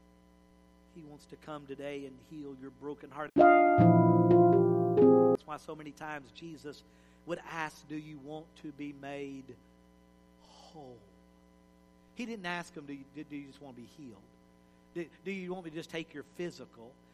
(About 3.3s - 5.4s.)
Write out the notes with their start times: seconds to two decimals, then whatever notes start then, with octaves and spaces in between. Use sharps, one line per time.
3.36 D4 F4 D#5 F5
3.78 A#2 E3 F3 E4
4.31 F4
4.53 G4
4.97 C4 G#4